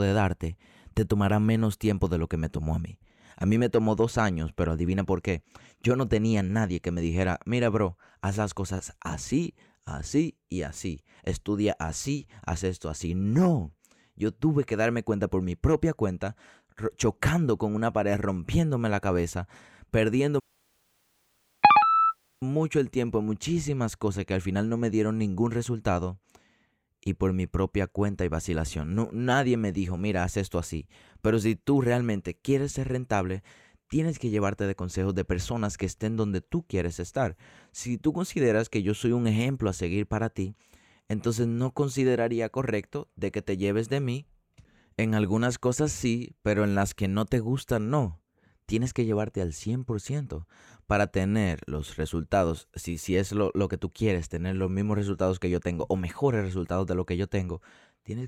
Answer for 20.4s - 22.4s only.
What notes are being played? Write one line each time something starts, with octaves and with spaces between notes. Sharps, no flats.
G#5
D6
G#5
E6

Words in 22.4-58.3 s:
mucho el tiempo muchísimas cosas que al final no me dieron ningún resultado y por mi propia cuenta y vacilación. Nadie me dijo, mira, haz esto así. Pero si tú realmente quieres ser rentable, tienes que llevarte de consejos de personas que estén donde tú quieres estar. Si tú consideras que yo soy un ejemplo a seguir para ti, entonces no consideraría correcto de que te lleves de mí. En algunas cosas sí, pero en las que no te gustan no tienes que llevarte al 100% para tener los resultados. Si, si es lo, lo, que tú quieres, tener los mismos resultados que yo tengo o mejores resultados de lo que yo tengo, tienes